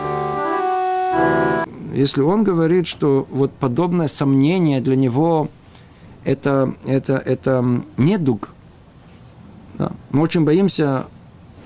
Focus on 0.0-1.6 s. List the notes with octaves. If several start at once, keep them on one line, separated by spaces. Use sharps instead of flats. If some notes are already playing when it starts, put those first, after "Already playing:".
Already playing: D2 D3 G4
D4
E4
F#4
D2 C3 E3 E4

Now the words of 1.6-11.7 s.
Если он говорит, что вот подобное сомнение для него– это, это, это недуг. Да. Мы очень боимся,